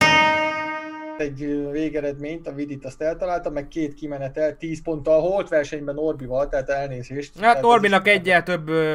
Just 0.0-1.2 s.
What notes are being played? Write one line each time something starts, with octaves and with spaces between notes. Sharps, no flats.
D#4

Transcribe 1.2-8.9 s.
egy végeredményt, a Vidit azt eltalálta, meg két kimenetel, 10 ponttal, holt versenyben Norbival, tehát elnézést. Hát Tehát is- egyel több